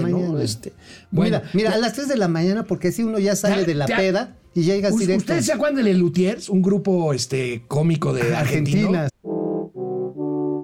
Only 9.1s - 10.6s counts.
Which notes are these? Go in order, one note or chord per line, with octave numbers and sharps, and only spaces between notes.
E3 F3 G3 D#4 E4 A4
C3 D#3 G3 F#4
D3 D4 F#4